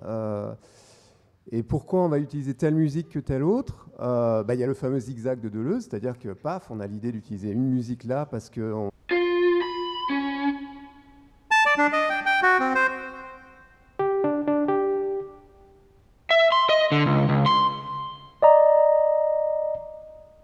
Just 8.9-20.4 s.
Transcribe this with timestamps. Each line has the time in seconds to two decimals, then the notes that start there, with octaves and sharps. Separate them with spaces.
9.11 F4
9.61 B5
10.10 C#4
11.51 A5
11.66 D5
11.78 D4
11.93 D#5
12.10 G5
12.26 G5
12.43 F#4
12.60 C4
12.75 C5
13.99 G4
14.24 D4
14.48 D4
14.68 G4
16.31 E5
16.52 C6
16.69 D#5
16.92 D3
17.06 C#2
17.29 C#2
17.46 C6
18.42 D5 D#5 A#5